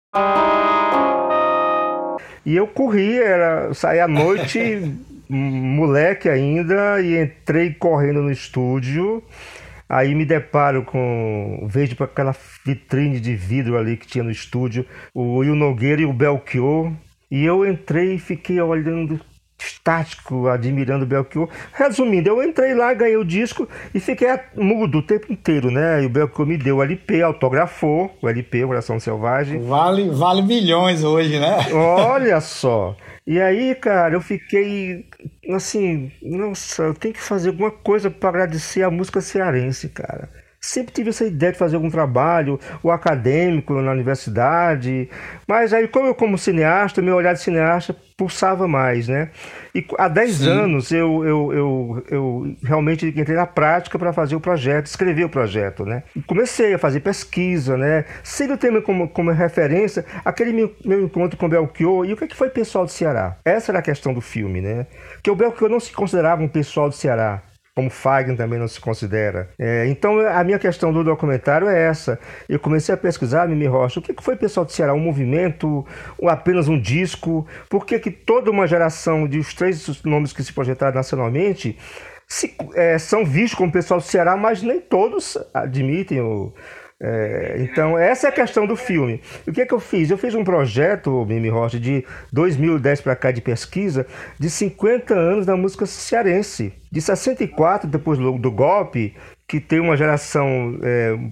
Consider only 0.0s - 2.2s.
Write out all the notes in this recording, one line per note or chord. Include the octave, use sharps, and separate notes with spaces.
G3 G#3
D#4 E4
F3 C#4
D#5